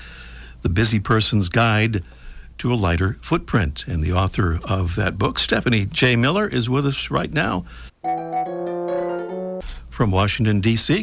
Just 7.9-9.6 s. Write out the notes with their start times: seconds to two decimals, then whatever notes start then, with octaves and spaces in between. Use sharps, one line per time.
8.04 E3 F#5
8.17 G5
8.32 F#5
8.46 F3 C#5
8.66 D5
8.88 C#5
8.98 B4
9.09 A#4
9.19 A4
9.29 F#3 A4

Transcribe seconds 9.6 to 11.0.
from Washington, D.C.